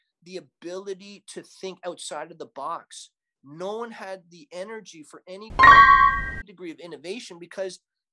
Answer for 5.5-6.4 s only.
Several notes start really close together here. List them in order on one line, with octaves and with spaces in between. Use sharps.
C6 A#6 C#6 G6 B6